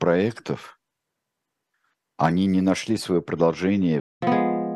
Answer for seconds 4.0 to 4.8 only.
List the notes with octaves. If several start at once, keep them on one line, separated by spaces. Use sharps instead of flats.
F3 G#3 B3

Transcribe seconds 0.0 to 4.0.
проектов– они не нашли свое продолжение